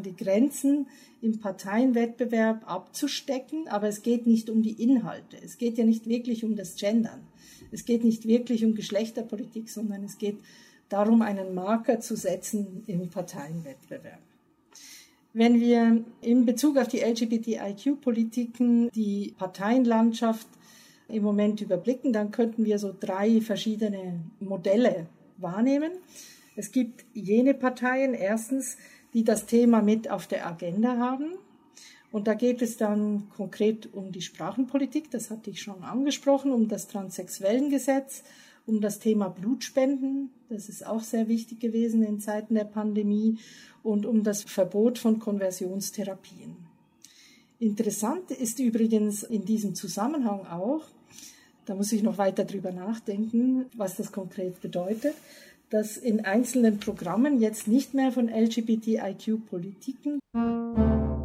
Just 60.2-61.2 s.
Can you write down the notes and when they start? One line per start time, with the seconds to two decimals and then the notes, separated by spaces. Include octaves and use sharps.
60.35 A#3
60.76 D2 C3 A3